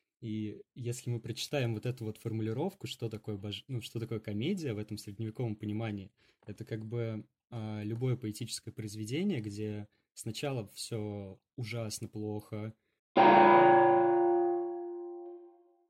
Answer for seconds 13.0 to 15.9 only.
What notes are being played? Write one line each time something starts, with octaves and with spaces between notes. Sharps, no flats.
F4 C#5 G5 A#5